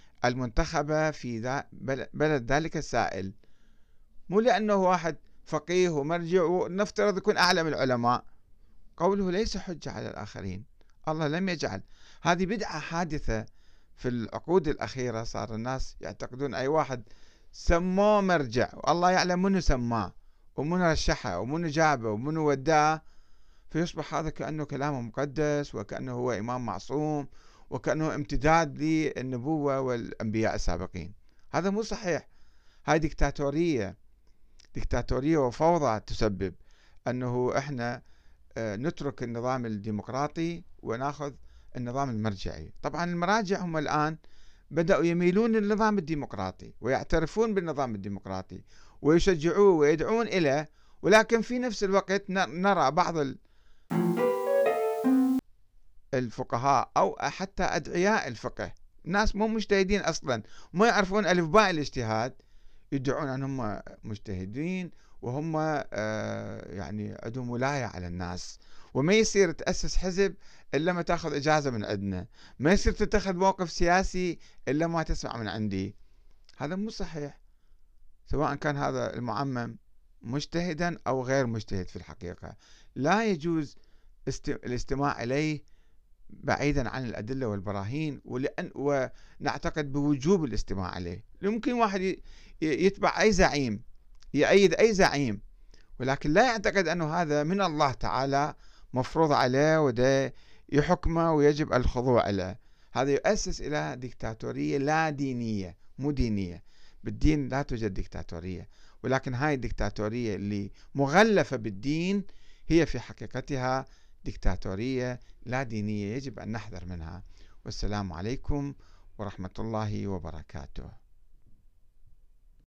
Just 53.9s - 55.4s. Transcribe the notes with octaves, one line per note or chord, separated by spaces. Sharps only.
E2 A2 F3
A#3 G4 B4
C#5
A4 D#5 F5
B3 C4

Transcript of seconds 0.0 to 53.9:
المنتخبة في بلد ذلك السائل. مو لأنه واحد فقيه ومرجع ونفترض يكون أعلى من العلماء. قوله ليس حجة على الآخرين. الله لم يجعل. هذه بدعة حادثة في العقود الأخيرة صار الناس يعتقدون أي واحد سموه مرجع. والله يعلم منو سماه ومنو رشحه ومنو جابه ومنو وداه. فيصبح هذا كأنه كلامه مقدس وكأنه هو إمام معصوم وكأنه امتداد للنبوة والأنبياء السابقين. هذا مو صحيح. هاي ديكتاتورية ديكتاتورية وفوضى تسبب أنه إحنا نترك النظام الديمقراطي وناخذ النظام المرجعي. طبعا المراجع هم الآن بدأوا يميلون للنظام الديمقراطي ويعترفون بالنظام الديمقراطي ويشجعوه ويدعون إليه ولكن في نفس الوقت نرى بعض